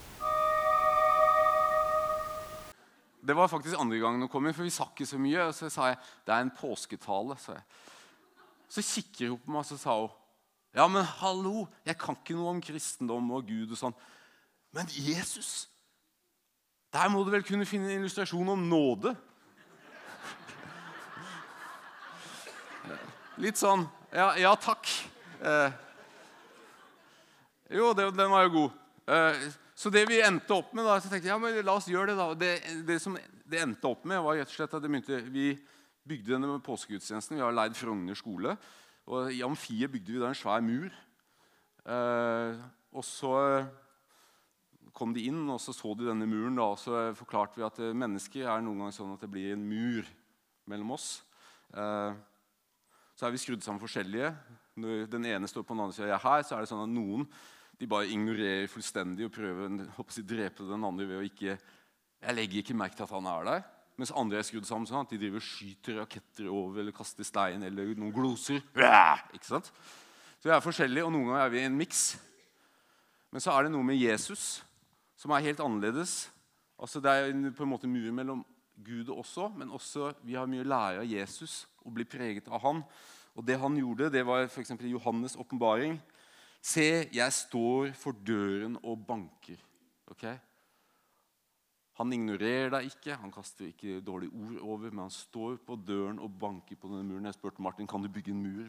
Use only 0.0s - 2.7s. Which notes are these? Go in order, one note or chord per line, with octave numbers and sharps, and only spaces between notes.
D#5 F#5 D6 D#6